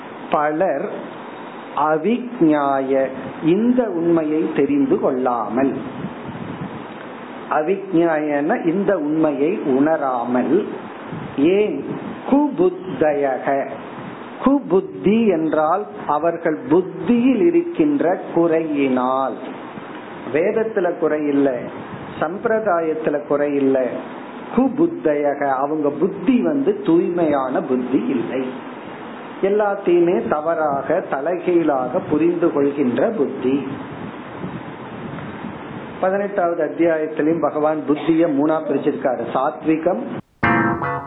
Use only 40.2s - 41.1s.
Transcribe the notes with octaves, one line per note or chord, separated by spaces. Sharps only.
A#2 C#3 E3 G3 A3 C4
C#3 B4 A5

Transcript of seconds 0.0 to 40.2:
பலர் அவிக்ஞாய இந்த உண்மையை தெரிந்து கொள்ளாமல். அவிக்ஞாயன இந்த உண்மையை உணராமல் ஏன் குபுத்தயக குபுத்தி என்றால் அவர்கள் புத்தியில் இருக்கின்ற குறையினால். வேதத்துல குறை இல்லை சம்பிரதாயத்துல குறை இல்லை. அவங்க புத்தி வந்து தூய்மையான புத்தி இல்லை. எல்லாத்தையுமே தவறாக தலைகீழாக புரிந்து கொள்கின்ற புத்தி. பதினெட்டாவது அத்தியாயத்திலையும் பகவான் புத்திய மூணா பிரிச்சிருக்காரு. சாத்விகம்